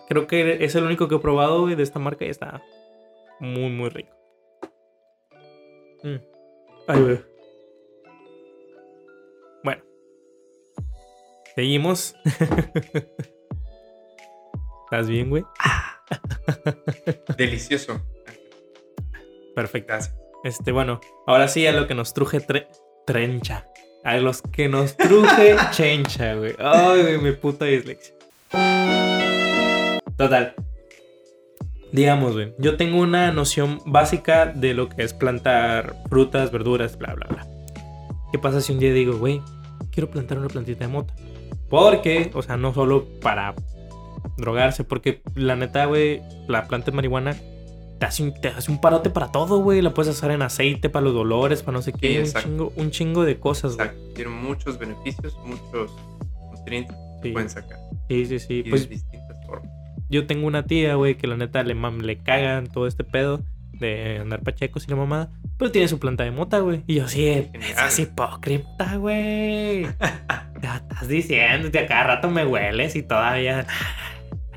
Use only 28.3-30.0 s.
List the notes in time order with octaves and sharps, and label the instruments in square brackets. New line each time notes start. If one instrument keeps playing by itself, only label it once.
[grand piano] F#3 [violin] G5
[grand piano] A#3 D#4 [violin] F#5
[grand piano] F#3 [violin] E5
[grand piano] A#3 D#4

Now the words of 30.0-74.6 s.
Total. Digamos, güey, yo tengo una noción básica de lo que es plantar frutas, verduras, bla, bla, bla. ¿Qué pasa si un día digo, güey, quiero plantar una plantita de mota? Porque, o sea, no solo para drogarse, porque la neta, güey, la planta de marihuana te hace un, te hace un parote para todo, güey. La puedes usar en aceite, para los dolores, para no sé qué. un, exacto. chingo, un chingo de cosas, güey. Tiene muchos beneficios, muchos nutrientes que Sí, pueden sacar. sí, sí. sí. Y Pues de distintas formas. yo tengo una tía, güey, que la neta le, mam- le cagan todo este pedo de andar pachecos y la mamada. Pero tiene su planta de mota, güey. Y yo, sí, es hipócrita, güey. Te estás diciendo, a cada rato me hueles y todavía.